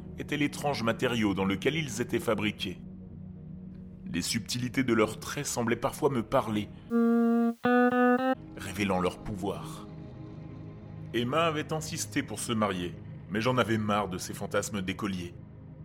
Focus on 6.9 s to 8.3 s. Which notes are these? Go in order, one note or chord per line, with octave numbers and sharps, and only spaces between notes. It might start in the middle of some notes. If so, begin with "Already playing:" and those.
Already playing: A#3
B3
B3
C4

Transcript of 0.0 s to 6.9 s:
était l'étrange matériau dans lequel ils étaient fabriqués. Les subtilités de leurs traits semblaient parfois me parler,